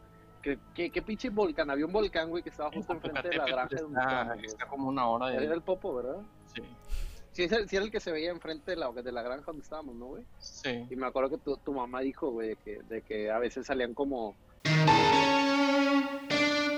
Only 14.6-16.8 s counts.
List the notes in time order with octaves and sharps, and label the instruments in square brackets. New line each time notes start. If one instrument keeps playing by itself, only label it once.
[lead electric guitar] D#3
[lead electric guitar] G#4 A#4 [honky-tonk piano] A5
[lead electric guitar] C#4
D4